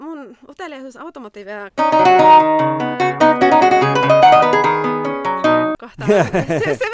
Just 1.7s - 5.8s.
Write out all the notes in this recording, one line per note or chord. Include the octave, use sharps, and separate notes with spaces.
C#4 D#4
D#4
F#3
F#4
D#3 D#4
D#3
C#3
B3
C#3 F#4
B3 D#4
C#4 F#4
D#4
G#3 F#4
F#4
C#3 G#4
B4
C#3
D#5
D#3 F#5
D#5
B3 B4
G#4
D#3 G#4
B3
C#4
F#3
B2 D#4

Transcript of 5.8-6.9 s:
kohtaan se,